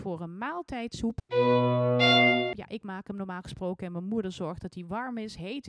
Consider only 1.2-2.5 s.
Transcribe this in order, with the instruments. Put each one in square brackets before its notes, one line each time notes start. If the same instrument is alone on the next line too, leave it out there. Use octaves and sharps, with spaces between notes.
[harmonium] B2 [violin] B4
[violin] F5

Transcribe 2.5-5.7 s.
Ja, ik maak hem normaal gesproken en mijn moeder zorgt dat hij warm is, heet